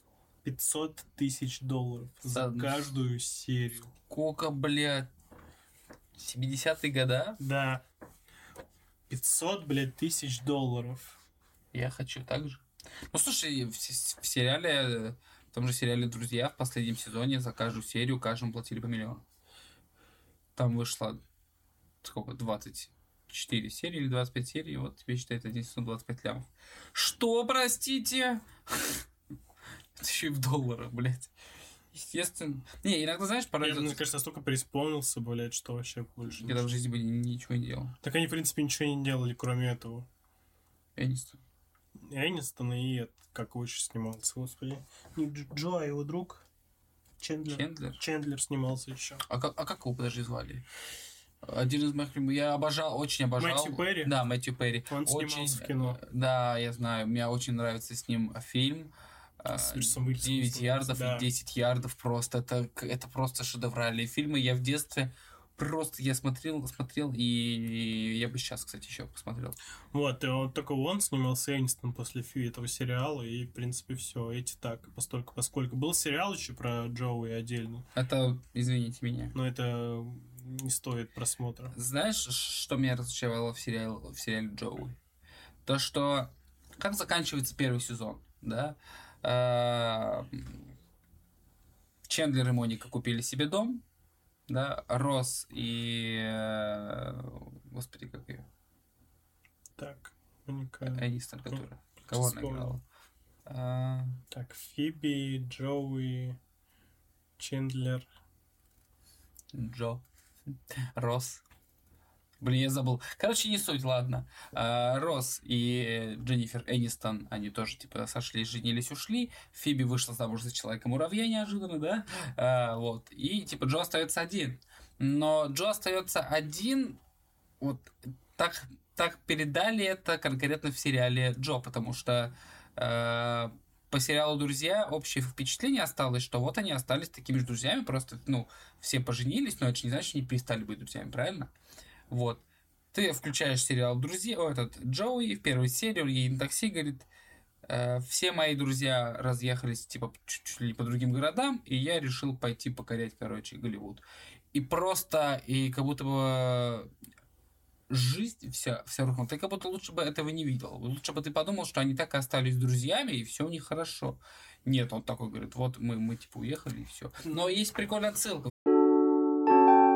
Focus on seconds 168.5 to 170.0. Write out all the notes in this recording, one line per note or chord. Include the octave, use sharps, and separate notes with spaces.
D4 F#4 A4
C#4 F#4 A4 A5
G5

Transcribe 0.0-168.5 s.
500 тысяч долларов за Да. каждую серию. Сколько, блядь? 70-е года? Да. 500, блядь, тысяч долларов. Я хочу так же. Ну, слушай, в, в сериале, э, том же сериале «Друзья» в последнем сезоне за каждую серию каждому платили по миллиону. Там вышло, сколько, 24 серии или 25 серий, вот тебе считает один сезон 25 лямов. Что, простите? Это еще и в долларах, блядь. Естественно. Не, иногда, знаешь, порой... Я, мне кажется, настолько преисполнился, блядь, что вообще больше. Я в жизни бы ни- ничего не делал. Так они, в принципе, ничего не делали, кроме этого. Я не знаю. Энистон и как его еще снимался, господи. Не Дж- Джо, а его друг. Чендлер. Чендлер? Чендлер снимался еще. А как, а как его подожди звали? Один из моих любимых. Я обожал, очень обожал. Мэтью Перри? Да, Мэтью Перри. Он очень, снимался в кино. э, Да, я знаю. Мне очень нравится с ним фильм. э, С Брюсом Уиллисом 9 снимался, ярдов да. и 10 ярдов просто. Это, это просто шедевральные фильмы. Я в детстве просто я смотрел, смотрел, и я бы сейчас, кстати, еще посмотрел. Вот, и вот только он снимался Энистон после этого сериала, и, в принципе, все, эти так, постольку, поскольку. Был сериал еще про Джоуи отдельно, Это, извините меня. но это не стоит просмотра. Знаешь, что меня разочаровало в сериале, в сериале Джоуи? То, что как заканчивается первый сезон, да? А, Чендлер и Моника купили себе дом, да? Росс и... э, Господи, как ее? Так, Моника. Энистон, которая... Кого она играла? А, Так, Фиби, Джоуи, Чендлер. Джо. Росс. Блин, я забыл. Короче, не суть, ладно. А, Росс и Дженнифер Энистон, они тоже, типа, сошлись, женились, ушли. Фиби вышла замуж за Человека-муравья неожиданно, да? А, вот. И, типа, Джо остается один. Но Джо остается один, вот так, так передали это конкретно в сериале Джо, потому что э, по сериалу «Друзья» общее впечатление осталось, что вот они остались такими же друзьями, просто, ну, все поженились, но это же не значит, что они перестали быть друзьями, правильно? Вот. Ты включаешь сериал «Друзья», этот Джоуи в первой серии, он едет на такси, говорит, «Э, все мои друзья разъехались, типа, чуть-чуть ли по другим городам, и я решил пойти покорять, короче, Голливуд. И просто, и как будто бы жизнь вся, вся рухнула. Ты как будто лучше бы этого не видел. Лучше бы ты подумал, что они так и остались друзьями, и все у них хорошо. Нет, он такой говорит, вот мы, мы типа уехали, и все. Но есть прикольная отсылка.